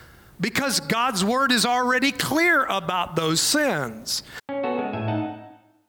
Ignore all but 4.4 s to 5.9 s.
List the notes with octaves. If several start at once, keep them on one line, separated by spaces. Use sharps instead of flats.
C#4
B3 F#4 A4
G#3
A2 E5 G#5
D#4 F#5 A5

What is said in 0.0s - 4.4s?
because God's word is already clear about those sins.